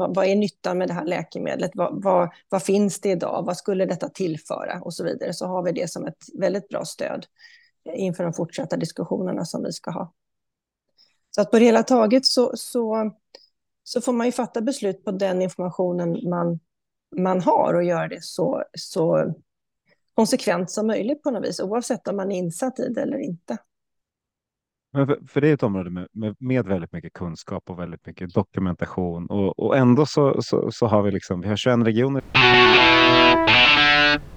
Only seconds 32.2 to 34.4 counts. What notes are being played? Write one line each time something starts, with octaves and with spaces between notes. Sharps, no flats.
C3
B2 F#4
B2
A2
C3
B2 E4
A2
B2
D3
D3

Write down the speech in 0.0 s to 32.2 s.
Vad, vad är nyttan med det här läkemedlet? Vad, vad, vad, finns det idag? Vad skulle detta tillföra? Och så vidare. Så har vi det som ett väldigt bra stöd inför de fortsatta diskussionerna som vi ska ha. Så att på det hela taget så, så så får man ju fatta beslut på den informationen man, man har och göra det så, så konsekvent som möjligt på något vis, oavsett om man är insatt i det eller inte. Men för, för det är ett område med, med, med, väldigt mycket kunskap och väldigt mycket dokumentation och, och ändå så, så, så, har vi liksom, vi har 21 regioner